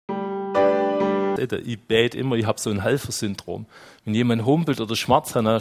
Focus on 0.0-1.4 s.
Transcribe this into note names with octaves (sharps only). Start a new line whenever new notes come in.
G3
D4 G4 B4 D5
G3